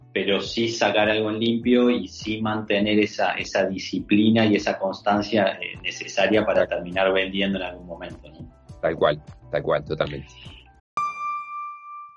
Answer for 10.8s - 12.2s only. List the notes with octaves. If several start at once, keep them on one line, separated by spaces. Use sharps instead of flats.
D6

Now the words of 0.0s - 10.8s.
pero sí sacar algo en limpio y sí mantener esa, esa disciplina y esa constancia necesaria para terminar vendiendo en algún momento. Tal cual, tal cual, totalmente.